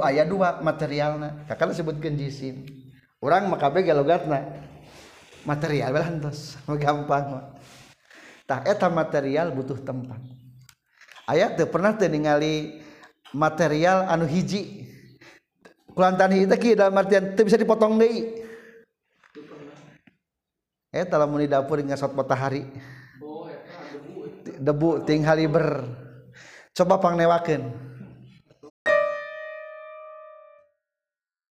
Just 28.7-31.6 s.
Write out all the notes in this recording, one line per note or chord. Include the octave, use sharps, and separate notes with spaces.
D5 D#5 A#6